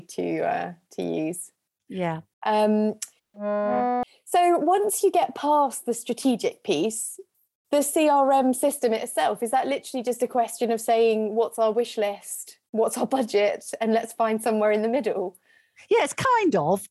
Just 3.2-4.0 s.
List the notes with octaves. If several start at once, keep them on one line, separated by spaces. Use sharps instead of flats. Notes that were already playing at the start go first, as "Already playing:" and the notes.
G#3
B3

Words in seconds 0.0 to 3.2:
to uh, to use. Yeah. Um,